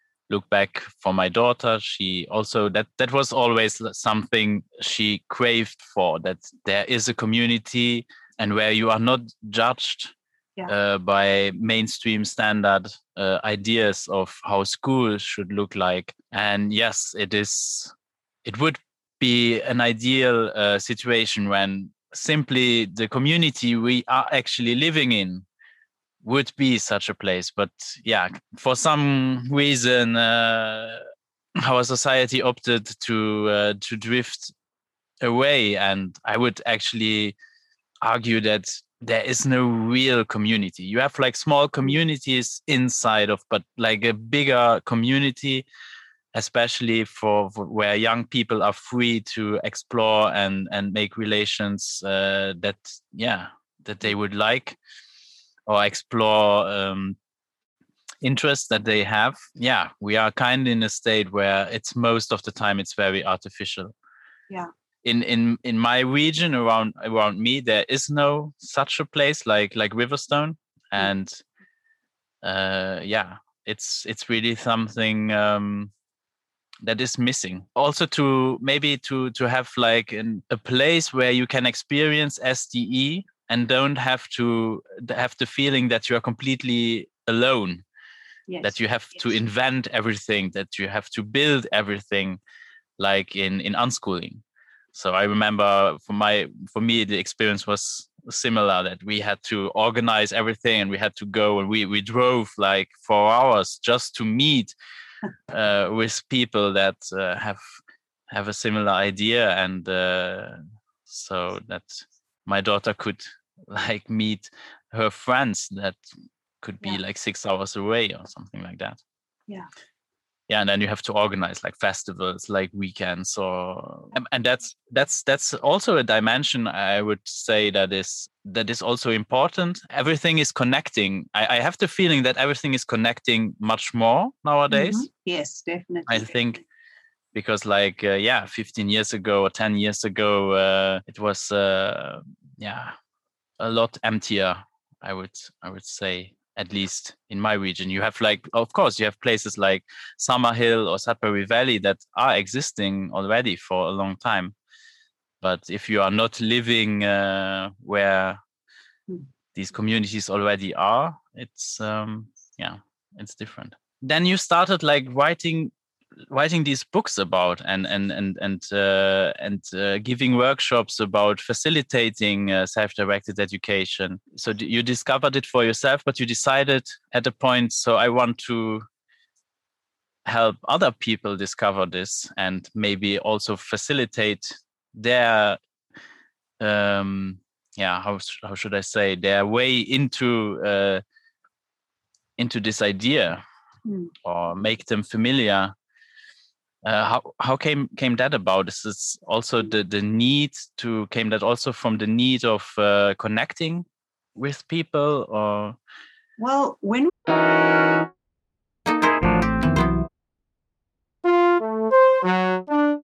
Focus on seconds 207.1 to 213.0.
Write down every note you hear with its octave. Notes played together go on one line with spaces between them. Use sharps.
E3 C#4 D#4 F#4 A#4
A#3 D#4 A4
C4 D#4 E4 G#4 A#4 C5
A1 A2 F3 F#3 D4
C4 G4
F2 D#3 E3 B3
C2 C3 E3 F#3 B3 C5
F4
A3
C5
F#3
D4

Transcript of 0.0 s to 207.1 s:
look back for my daughter she also that that was always something she craved for that there is a community and where you are not judged yeah. uh, by mainstream standard uh, ideas of how school should look like and yes it is it would be an ideal uh, situation when simply the community we are actually living in would be such a place. But yeah, for some reason, uh, our society opted to uh, to drift away, and I would actually argue that there is no real community. You have like small communities inside of, but like a bigger community, especially for, for where young people are free to explore and and make relations uh, that yeah that they would like or explore um, interests that they have. Yeah we are kind of in a state where it's most of the time it's very artificial. Yeah. In in in my region around around me there is no such a place like like riverstone. And uh yeah it's it's really something um that is missing. Also to maybe to to have like an, a place where you can experience sde and don't have to have the feeling that you are completely alone yes. that you have yes. to invent everything that you have to build everything like in in unschooling so i remember for my for me the experience was similar that we had to organize everything and we had to go and we we drove like four hours just to meet uh, with people that uh, have have a similar idea and uh, so that my daughter could like meet her friends that could be yeah. like six hours away or something like that. Yeah. Yeah and then you have to organize like festivals like weekends or and that's that's that's also a dimension i would say that is that is also important. Everything is connecting. I, I have the feeling that everything is connecting much more nowadays. Mm -hmm. yes definitely. I think because like uh, yeah 15 years ago or 10 years ago uh, it was uh, yeah a lot emptier i would i would say at least in my region. You have like, of course, you have places like Summerhill or Sudbury Valley that are existing already for a long time. But if you are not living uh, where hmm. these communities already are, it's um, yeah, it's different. Then you started like writing writing these books about and and and and uh, and uh, giving workshops about facilitating uh, self-directed education so you discovered it for yourself but you decided at a point so i want to help other people discover this and maybe also facilitate their um yeah how how should i say their way into uh into this idea mm. or make them familiar uh, how how came came that about? Is this also the the need to came that also from the need of uh, connecting with people or? Well, when